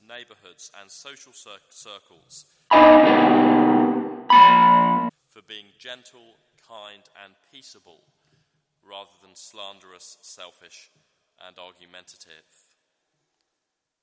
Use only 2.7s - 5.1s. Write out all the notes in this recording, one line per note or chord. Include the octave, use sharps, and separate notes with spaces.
E2 D4 D#4 D#5 G#5 B5
C3 D#3 F#3 G3 A#3 B3
F3 A#3 B5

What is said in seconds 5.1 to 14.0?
for being gentle, kind, and peaceable rather than slanderous, selfish, and argumentative.